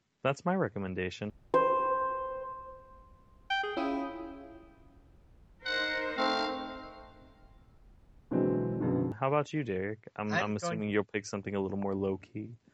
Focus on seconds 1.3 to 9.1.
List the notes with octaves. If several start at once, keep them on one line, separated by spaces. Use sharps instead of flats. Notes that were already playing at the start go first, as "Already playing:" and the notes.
C5
G5
G#4
C#4 E4 F4 D#6
D#4 A#4 C5 F#5
A3 C4 F5
B2 D3 E3 F#3 G#3 C4
A#1 F#2 B2 D3 D#3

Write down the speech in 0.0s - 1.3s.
That's my recommendation.